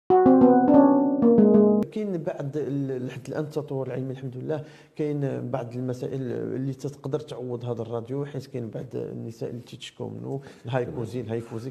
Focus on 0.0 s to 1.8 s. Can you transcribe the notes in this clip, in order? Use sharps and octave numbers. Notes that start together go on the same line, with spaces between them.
F#4
C4
B3
D4
C#4
A#3
G#3
G#3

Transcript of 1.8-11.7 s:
كاين بعض لحد الان التطور العلمي الحمد لله. كاين بعض المسائل اللي تقدر تعوض هذا الراديو حيت كاين بعض النساء اللي تيتشكوا منه. ال HyCoSy ال HyCoSy